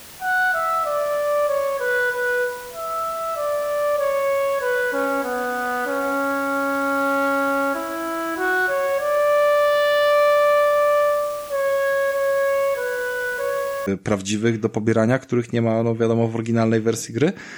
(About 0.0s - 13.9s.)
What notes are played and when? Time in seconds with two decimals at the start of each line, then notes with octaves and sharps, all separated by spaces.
0.22 F#5
0.54 E5
0.85 D5
1.48 C#5
1.80 B4
2.11 B4
2.73 E5
3.36 D5
3.98 C#5
4.61 B4
4.93 C#4
5.24 B3
5.87 C#4
7.75 E4
8.37 F#4
8.68 C#5
9.00 D5
11.52 C#5
12.13 C#5
12.77 B4
13.39 C#5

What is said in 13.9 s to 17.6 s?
prawdziwych do pobierania, których nie ma, no wiadomo, w oryginalnej wersji gry,